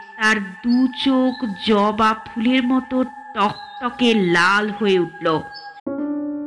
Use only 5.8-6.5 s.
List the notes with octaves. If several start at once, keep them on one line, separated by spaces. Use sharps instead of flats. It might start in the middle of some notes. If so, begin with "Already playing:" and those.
C#4
D4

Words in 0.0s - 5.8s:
তার দু চোখ জবা ফুলের মতো টকটকে লাল হয়ে উঠল।